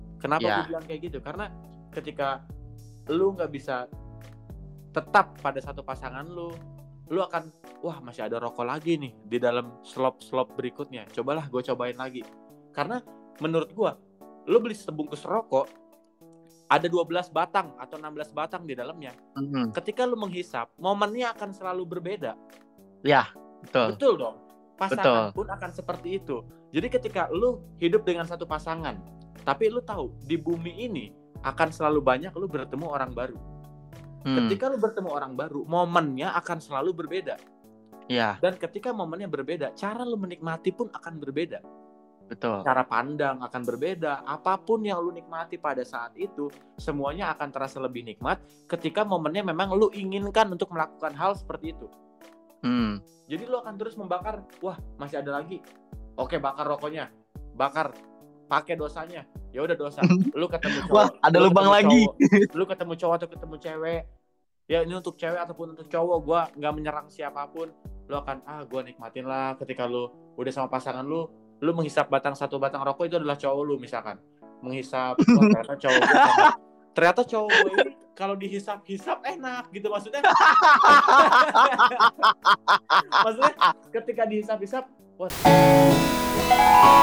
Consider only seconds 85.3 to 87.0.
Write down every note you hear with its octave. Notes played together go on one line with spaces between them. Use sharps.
C#3 E3 A3 C#4 E4 F#5 A5
G#3 B3 E4
G#3 B3 E4
F#5
G#5
A5
B5
G#3 C#4 E4 A5 C#6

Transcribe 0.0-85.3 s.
Kenapa Ya. gue bilang kayak gitu? Karena ketika lu nggak bisa tetap pada satu pasangan lu, lu akan wah masih ada rokok lagi nih di dalam slop-slop berikutnya. Cobalah gue cobain lagi. Karena menurut gue, lu beli sebungkus rokok ada 12 batang atau 16 batang di dalamnya. Mhm. Ketika lu menghisap, momennya akan selalu berbeda. Ya, betul. Betul dong. Pasangan Betul. pun akan seperti itu. Jadi ketika lu hidup dengan satu pasangan, tapi lu tahu di bumi ini akan selalu banyak lu bertemu orang baru. Hmm, Ketika lu bertemu orang baru, momennya akan selalu berbeda. Ya, Dan ketika momennya berbeda, cara lu menikmati pun akan berbeda. Betul. Cara pandang akan berbeda. Apa pun yang lu nikmati pada saat itu, semuanya akan terasa lebih nikmat ketika momennya memang lu inginkan untuk melakukan hal seperti itu. Hmm, Jadi lu akan terus membakar, wah masih ada lagi. Oke bakar rokoknya, bakar, pakai dosanya. ya udah dosa lu ketemu cowok Wah, ada lu lubang lagi. cowok, lu ketemu cowok atau ketemu cewek ya ini untuk cewek ataupun untuk cowok gua nggak menyerang siapa pun lu akan ah gua nikmatin lah ketika lu udah sama pasangan lu lu menghisap batang satu batang rokok itu adalah cowok lu misalkan. Menghisap ternyata cowok gua sama- ternyata cowok gue ini kalau dihisap-hisap enak gitu maksudnya. Maksudnya ketika dihisap-hisap wah